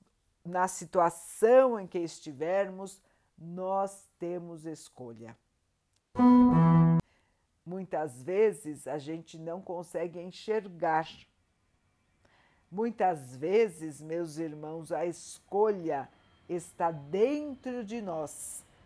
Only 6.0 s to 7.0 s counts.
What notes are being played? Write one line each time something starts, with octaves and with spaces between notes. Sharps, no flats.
B3
E3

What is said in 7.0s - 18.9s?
Muitas vezes a gente não consegue enxergar Muitas vezes, meus irmãos, a escolha está dentro de nós.